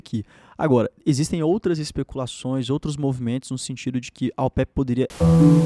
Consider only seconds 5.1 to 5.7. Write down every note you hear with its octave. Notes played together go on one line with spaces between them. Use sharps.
E2
D3